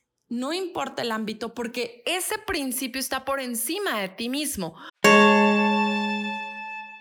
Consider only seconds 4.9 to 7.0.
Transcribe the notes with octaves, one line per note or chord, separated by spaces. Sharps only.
G#3 C#5 A5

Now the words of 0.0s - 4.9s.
no importa el ámbito, porque ese principio está por encima de ti mismo.